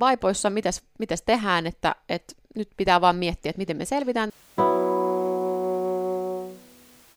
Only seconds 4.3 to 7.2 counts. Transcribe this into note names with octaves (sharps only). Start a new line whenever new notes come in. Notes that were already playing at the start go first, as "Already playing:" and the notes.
F#3 B3 E4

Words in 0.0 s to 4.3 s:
vaipoissa, mitäs, mitäs tehdään, että, että nyt pitää vaan miettiä, että miten me selvitään